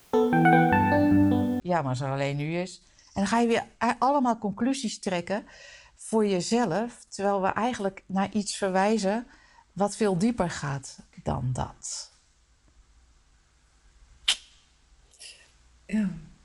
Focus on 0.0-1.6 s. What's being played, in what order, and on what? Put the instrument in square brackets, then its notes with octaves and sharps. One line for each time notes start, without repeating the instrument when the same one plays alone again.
[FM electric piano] B3 A4
E3 G5
F#5
B3 G5
G2 A5
D4
G2
B3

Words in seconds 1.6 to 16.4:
Ja, maar als er alleen nu is. En dan ga je weer allemaal conclusies trekken voor jezelf... terwijl we eigenlijk naar iets verwijzen wat veel dieper gaat dan dat. Ja.